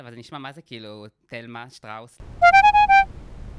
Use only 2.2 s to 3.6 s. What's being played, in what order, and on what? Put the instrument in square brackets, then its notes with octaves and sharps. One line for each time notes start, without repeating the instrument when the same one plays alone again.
[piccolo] F5
G5
G#5
G#5
G5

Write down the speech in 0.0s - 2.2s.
אבל זה נשמע מה זה, כאילו, תלמה, שטראוס,